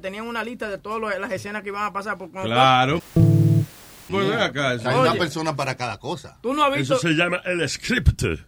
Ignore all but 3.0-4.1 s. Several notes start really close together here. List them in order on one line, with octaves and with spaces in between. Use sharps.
E3 A2 D3